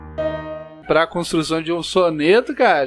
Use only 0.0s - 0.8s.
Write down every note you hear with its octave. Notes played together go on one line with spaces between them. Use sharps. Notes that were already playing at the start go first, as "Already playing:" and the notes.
Already playing: D#2
D#3 D#4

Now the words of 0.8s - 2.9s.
para a construção de um soneto, cara,